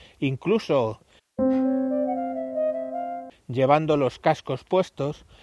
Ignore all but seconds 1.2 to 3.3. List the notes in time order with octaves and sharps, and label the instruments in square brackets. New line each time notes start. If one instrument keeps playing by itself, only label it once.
[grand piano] C4 [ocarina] C5
[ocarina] C#5
D5
F#5
F5
E5
D#5
E5
F5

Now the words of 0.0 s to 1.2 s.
incluso